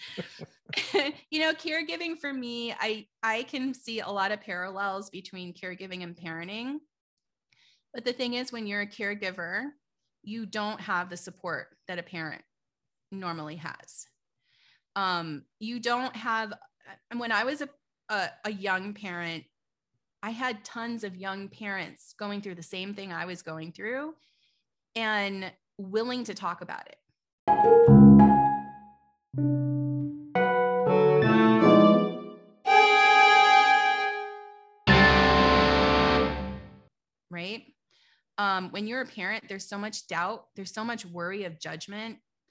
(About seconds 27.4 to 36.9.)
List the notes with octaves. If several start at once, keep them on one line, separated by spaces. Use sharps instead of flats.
G#5
A#4
C#2
G#5
C3 D4
F#3 B4 F#5 B5
D3 F#3 A4
B2 A3 E4 F4 A6
F3 G#3 B3 D#4 E4 D5
G#4 G5
C#2 D3 G3 C4 A6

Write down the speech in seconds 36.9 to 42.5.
Right. Um, when you're a parent, there's so much doubt, there's so much worry of judgment.